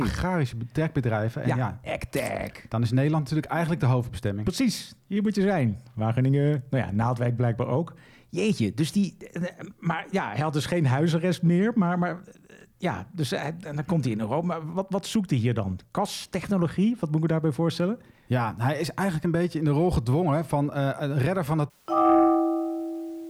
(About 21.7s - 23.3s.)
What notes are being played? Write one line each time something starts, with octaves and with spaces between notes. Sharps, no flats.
E4 D#5 F#5 G5 D6 D#6